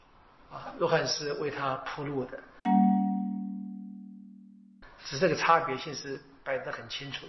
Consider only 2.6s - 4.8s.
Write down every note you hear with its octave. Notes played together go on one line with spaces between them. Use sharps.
G3 A#3 C#4 F#5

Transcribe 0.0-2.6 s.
啊，若翰是为他铺路的，